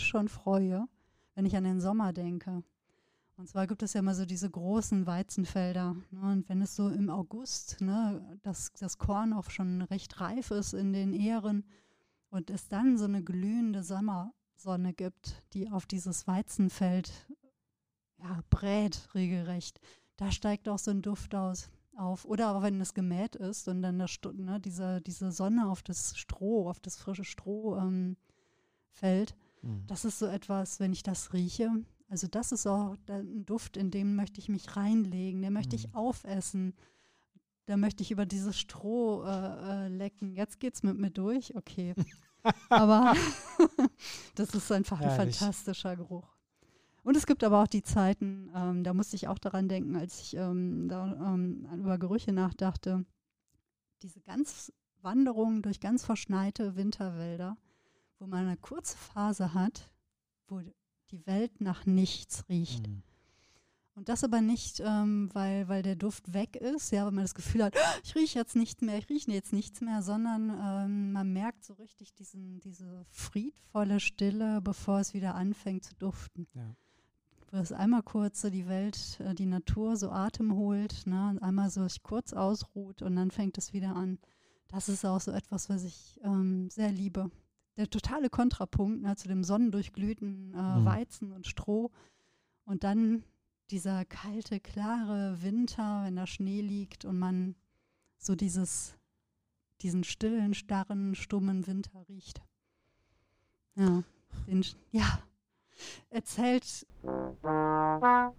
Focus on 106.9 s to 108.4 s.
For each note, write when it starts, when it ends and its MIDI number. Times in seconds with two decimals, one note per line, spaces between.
107.03 107.27 36
107.44 107.94 51
108.03 108.23 59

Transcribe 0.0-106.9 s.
schon freue, wenn ich an den Sommer denke. Und zwar gibt es ja immer so diese großen Weizenfelder. Ne? Und wenn es so im August, ne, das, das Korn auch schon recht reif ist in den Ähren und es dann so eine glühende Sommer, Sonne gibt, die auf dieses Weizenfeld ja, brät regelrecht. Da steigt auch so ein Duft aus, auf. Oder aber wenn es gemäht ist und dann das, ne, diese, diese Sonne auf das Stroh, auf das frische Stroh ähm, fällt. Mhm. Das ist so etwas, wenn ich das rieche. Also das ist auch ein Duft, in dem möchte ich mich reinlegen, den möchte mhm. ich aufessen. Da möchte ich über dieses Stroh äh, äh, lecken. Jetzt geht's mit mir durch, okay. aber das ist einfach ein Herrlich. fantastischer Geruch. Und es gibt aber auch die Zeiten, ähm, da musste ich auch daran denken, als ich ähm, da, ähm, über Gerüche nachdachte, diese ganz Wanderungen durch ganz verschneite Winterwälder, wo man eine kurze Phase hat, wo die Welt nach nichts riecht. Mhm. Und das aber nicht, ähm, weil, weil der Duft weg ist, ja, weil man das Gefühl hat, "Ah, ich rieche jetzt nicht mehr, ich rieche jetzt nichts mehr, sondern ähm, man merkt so richtig diesen, diese friedvolle Stille, bevor es wieder anfängt zu duften. Ja. Wo es einmal kurz so die Welt, äh, die Natur so Atem holt, ne, einmal so sich kurz ausruht und dann fängt es wieder an. Das ist auch so etwas, was ich ähm, sehr liebe. Der totale Kontrapunkt ne, zu dem sonnendurchglühten äh, Mhm. Weizen und Stroh. Und dann dieser kalte, klare Winter, wenn da Schnee liegt und man so dieses, diesen stillen, starren, stummen Winter riecht. Ja, den, ja. Erzählt